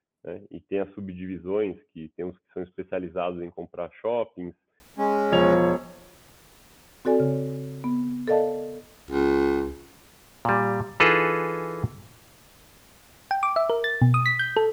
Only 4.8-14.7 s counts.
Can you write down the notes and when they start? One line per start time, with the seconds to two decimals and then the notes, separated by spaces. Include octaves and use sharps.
4.98 G#3 C#4
5.32 E1 F3 C#5 F7
7.05 C4 F#4 A4 D5 G#5
7.20 C#3
7.84 B3
8.27 A4 A#4 D5 D#5 F5 A5
9.11 C#2
10.45 A#2 G3
11.00 E3 D#4 F4 G#4 A4 B4
13.31 G5
13.43 D6
13.56 E5
13.70 A#4
13.84 A6
14.02 B2
14.14 D#6
14.26 B6
14.39 G6
14.56 A4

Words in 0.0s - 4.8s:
né, e tem as subdivisões, que tem uns que são especializados em comprar shoppings,